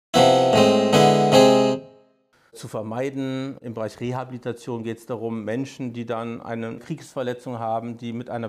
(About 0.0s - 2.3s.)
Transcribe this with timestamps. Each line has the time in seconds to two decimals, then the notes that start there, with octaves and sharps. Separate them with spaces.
0.14 C3 F3 B3 E4
0.53 A2 G#3 C4
0.93 D3 G#3 B3 E4
1.32 C3 G#3 C4 G#4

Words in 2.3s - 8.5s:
zu vermeiden. Im Bereich Rehabilitation geht es darum, Menschen, die dann eine Kriegsverletzung haben, die mit einer